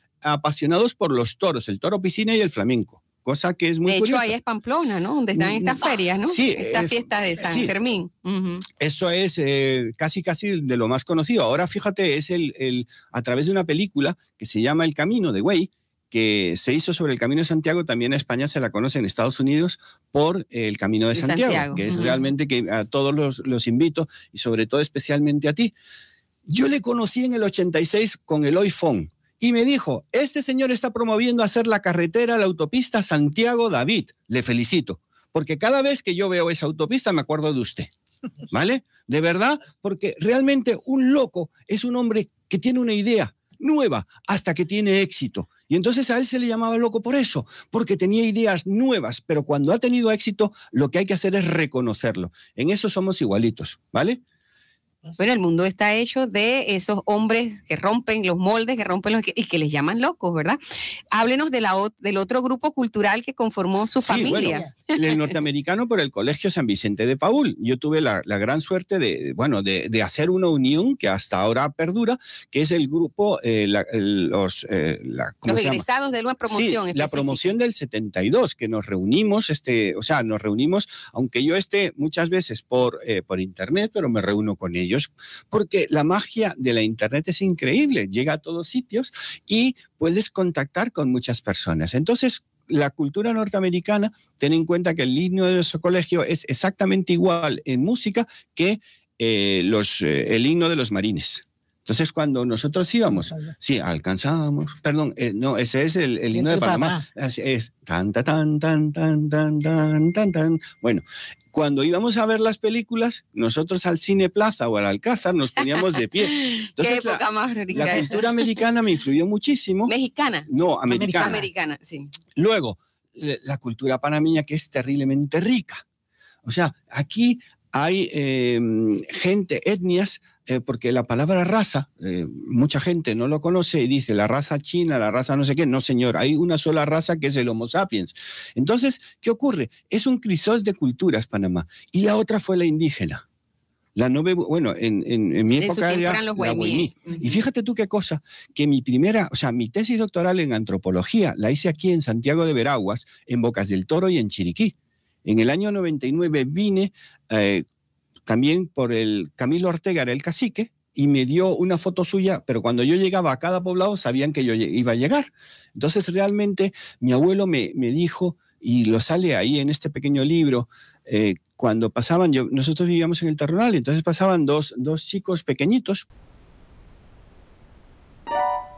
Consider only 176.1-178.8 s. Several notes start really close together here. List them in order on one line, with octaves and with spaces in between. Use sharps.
A#5 D5 F#5 B5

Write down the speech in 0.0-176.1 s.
apasionados por los toros, el toro piscina y el flamenco. Cosa que es muy De hecho, curiosa. ahí es Pamplona, ¿no? Donde están estas ferias, ¿no? Sí, Estas fiestas de San sí. Eso es eh, casi casi de lo más conocido. Ahora fíjate, es el, el, a través de una película que se llama El Camino de Güey, que se hizo sobre el Camino de Santiago, también en España se la conoce en Estados Unidos por el Camino de, De Santiago, Santiago. que es realmente que a todos los, los invito y sobre todo especialmente a ti. Yo le conocí en el 86 con el iPhone y me dijo, este señor está promoviendo hacer la carretera, la autopista Santiago-David. Le felicito, porque cada vez que yo veo esa autopista me acuerdo de usted. ¿Vale? De verdad, porque realmente un loco es un hombre que tiene una idea nueva hasta que tiene éxito. Y entonces a él se le llamaba loco por eso, porque tenía ideas nuevas, pero cuando ha tenido éxito, lo que hay que hacer es reconocerlo. En eso somos igualitos, ¿vale? Bueno, el mundo está hecho de esos hombres que rompen los moldes, que rompen los y que les llaman locos, ¿verdad? Háblenos de la, del otro grupo cultural que conformó su Sí, familia. bueno, el norteamericano por el Colegio San Vicente de Paul. Yo tuve la, la gran suerte de, bueno, de, de, hacer una unión que hasta ahora perdura, que es el grupo, eh, la, los, eh, la, los egresados de una promoción. Sí, la promoción del 72, que nos reunimos, este, o sea, nos reunimos, aunque yo esté muchas veces por, eh, por internet, pero me reúno con ellos, porque la magia de la internet es increíble, llega a todos sitios y puedes contactar con muchas personas. Entonces, la cultura norteamericana, ten en cuenta que el himno de nuestro colegio es exactamente igual en música que eh, eh, el himno de los marines. Entonces, cuando nosotros íbamos, sí, alcanzábamos, perdón, eh, no, ese es el, el himno de Panamá. Es tan, tan, tan, tan, tan, tan, tan, tan. Bueno, cuando íbamos a ver las películas, nosotros al Cine Plaza o al Alcázar nos poníamos de pie. Entonces, ¿Qué época la, más rica la cultura americana me influyó muchísimo. ¿Mexicana? No, americana. Americana, sí. Luego, la cultura panameña que es terriblemente rica. O sea, aquí hay eh, gente, etnias, eh, porque la palabra raza, eh, mucha gente no lo conoce y dice la raza china, la raza no sé qué. No, señor, hay una sola raza que es el Homo sapiens. Entonces, ¿qué ocurre? Es un crisol de culturas Panamá. Y la otra fue la indígena. La no bueno, en, en, mi época era Y fíjate tú qué cosa, que mi primera, o sea, mi tesis doctoral en antropología la hice aquí en Santiago de Veraguas, en Bocas del Toro y en Chiriquí. En el año 99 vine eh, también por el Camilo Ortega, era el cacique, y me dio una foto suya, pero cuando yo llegaba a cada poblado sabían que yo iba a llegar. Entonces realmente mi abuelo me, me dijo, y lo sale ahí en este pequeño libro, eh, cuando pasaban, yo, nosotros vivíamos en el Terronal, entonces pasaban dos, dos chicos pequeñitos